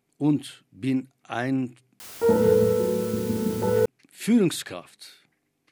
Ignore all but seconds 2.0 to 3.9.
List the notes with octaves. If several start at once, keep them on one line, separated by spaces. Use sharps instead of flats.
A#4
A2 A4 B4
A2
A2
F#3
F#3
A2
A2
A2
G3 A4 B4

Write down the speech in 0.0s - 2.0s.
und bin ein